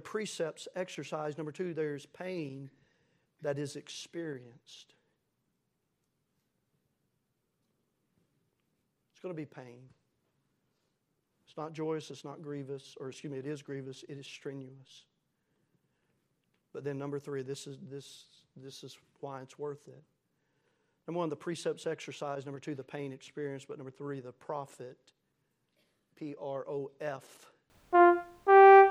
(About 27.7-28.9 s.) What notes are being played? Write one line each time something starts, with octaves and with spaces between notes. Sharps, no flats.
F4
G4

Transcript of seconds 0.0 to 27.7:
precepts exercised. Number two, there's pain that is experienced. It's going to be pain. It's not joyous, it's not grievous, or excuse me, it is grievous, it is strenuous. But then number three, this is this this is why it's worth it. Number one, the precepts exercise. Number two, the pain experience. But number three, the profit. P R O F,